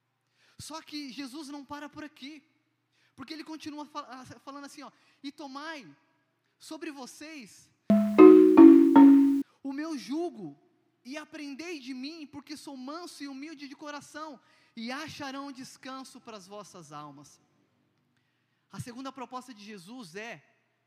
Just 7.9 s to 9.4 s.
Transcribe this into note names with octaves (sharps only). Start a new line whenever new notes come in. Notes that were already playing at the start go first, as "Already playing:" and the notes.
Already playing: G#3
D#4 F#4
C#4 E4
C#4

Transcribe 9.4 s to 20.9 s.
o meu jugo, e aprendei de mim, porque sou manso e humilde de coração, e acharão descanso para as vossas almas. A segunda proposta de Jesus é: